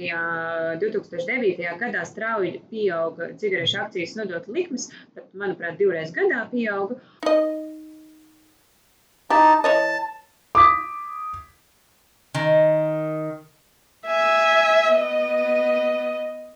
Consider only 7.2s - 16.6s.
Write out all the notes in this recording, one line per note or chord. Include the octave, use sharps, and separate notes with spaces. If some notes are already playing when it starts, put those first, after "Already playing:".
D#4 D#5
D#4 E4 G4 A5
E3 C#5 D#5 A5
D6 D#6 B6
D#3
E5 G#5
B3 D#5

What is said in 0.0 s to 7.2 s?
un 2009. gadā strauji pieauga cigarešu akcijas nodokļu likmes, pat, manuprāt, divreiz gadā pieauga